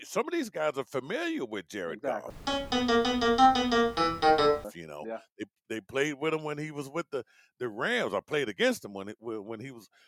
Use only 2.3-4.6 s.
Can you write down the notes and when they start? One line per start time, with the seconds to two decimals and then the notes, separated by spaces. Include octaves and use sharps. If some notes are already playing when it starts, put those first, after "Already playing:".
2.47 C#4
2.72 B3
2.89 A#3
3.05 B3
3.22 A#3
3.38 C4
3.55 B3
3.72 A#3
3.97 E3
4.22 D#3
4.38 D3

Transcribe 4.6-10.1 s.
Goff. You know, yeah. they they played with him when he was with the the Rams. I played against him when it, when he was